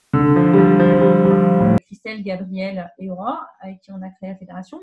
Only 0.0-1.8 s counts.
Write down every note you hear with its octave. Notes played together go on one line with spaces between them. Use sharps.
D3
F3
G3
F3
F3
F3
G3
G3
F3
A2